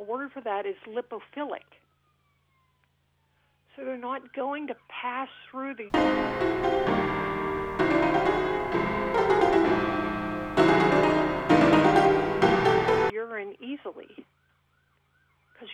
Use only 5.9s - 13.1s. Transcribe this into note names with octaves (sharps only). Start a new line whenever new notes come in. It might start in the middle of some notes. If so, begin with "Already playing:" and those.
B1 B2 G#3 C4 D#4 F4
E4 F#4
F4 G4
G1 G2 D#3 G3 A#3
C2 C3 D#3 E4 F#4
D4 E4
D#4 F4
F4 G4
F#4 G#4
C2 C3 F3 G#3
A#4
G4 A4
F#4 G#4
F4 G4
E4 F#4
A#1 G#2 F3
C2 C3 D#3 F#3 E4 F#4
F#4 G#4
F#4 G#4
D4
D#4
G2 D#3 G#3 B3 D#4 F4
D4 E4
D#4
F4 G4
F4 G4
E2 B2 G3 A#3 F4 G4
G4 A4
A4 B4